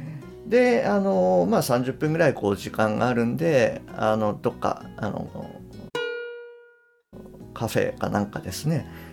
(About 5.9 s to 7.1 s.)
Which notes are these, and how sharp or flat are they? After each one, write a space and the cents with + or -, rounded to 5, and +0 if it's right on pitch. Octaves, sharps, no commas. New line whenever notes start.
A#4 +40